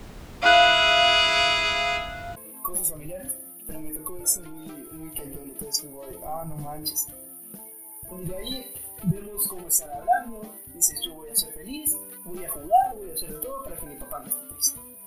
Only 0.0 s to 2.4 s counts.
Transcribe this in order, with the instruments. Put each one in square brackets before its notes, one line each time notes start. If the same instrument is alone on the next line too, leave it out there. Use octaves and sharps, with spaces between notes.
[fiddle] E4 G#4 [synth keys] F5 F#6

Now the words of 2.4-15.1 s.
cosas familiares, pero me tocó eso muy, muy cañón, entonces fue de, ah, no manches. Y de ahí vemos cómo están hablando, dices, yo voy a ser feliz, voy a jugar, voy a hacer todo para que mi papá no esté triste.